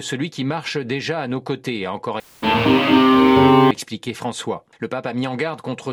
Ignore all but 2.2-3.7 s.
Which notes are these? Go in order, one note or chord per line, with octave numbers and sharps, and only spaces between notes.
D#2 A2
A#2
C3 D#4
C#3
C3 D#4
D#2
C#3